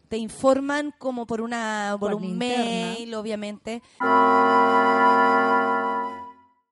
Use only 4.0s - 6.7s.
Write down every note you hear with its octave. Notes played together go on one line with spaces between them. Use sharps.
F#2 A3 C4 F4 B5